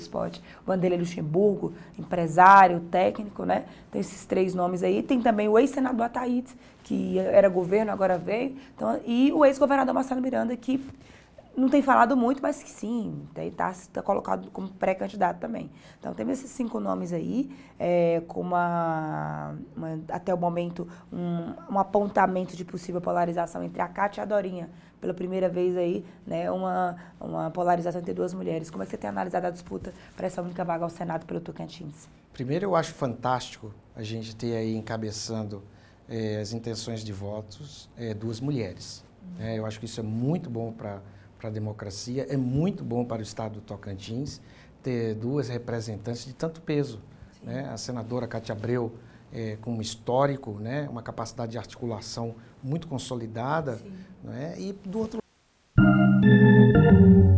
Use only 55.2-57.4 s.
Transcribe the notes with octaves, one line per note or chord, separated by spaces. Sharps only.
C3 G3 D4 D#4 F5
B2 G#3 A5
G2 D#3 A#4 F5 A5
F2 G#2 F#3 G3
F#2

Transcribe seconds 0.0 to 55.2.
esporte, Vanderlei Luxemburgo, empresário, técnico, né? Tem esses três nomes aí. Tem também o ex-senador Ataídes, que era governo, agora veio. Então, e o ex-governador Marcelo Miranda, que não tem falado muito, mas que sim, está tá colocado como pré-candidato também. Então, temos esses cinco nomes aí, é, com uma, uma, até o momento, um, um, apontamento de possível polarização entre a Cátia e a Dorinha. Pela primeira vez aí, né, uma, uma polarização entre duas mulheres. Como é que você tem analisado a disputa para essa única vaga ao Senado pelo Tocantins? Primeiro, eu acho fantástico a gente ter aí encabeçando é, as intenções de votos é, duas mulheres. Uhum. eu acho que isso é muito bom para para a democracia. É muito bom para o estado do Tocantins ter duas representantes de tanto peso. Né? A senadora Cátia Abreu, é, com um histórico, né? uma capacidade de articulação muito consolidada. Né? E do outro